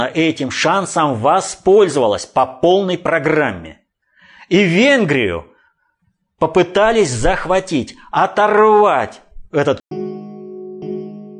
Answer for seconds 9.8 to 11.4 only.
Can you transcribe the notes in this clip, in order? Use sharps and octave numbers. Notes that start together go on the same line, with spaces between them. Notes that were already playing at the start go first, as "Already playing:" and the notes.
D#3 G#3 F#4
D#3 G#3 F#4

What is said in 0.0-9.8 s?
этим шансом воспользовалась по полной программе. И Венгрию попытались захватить, оторвать этот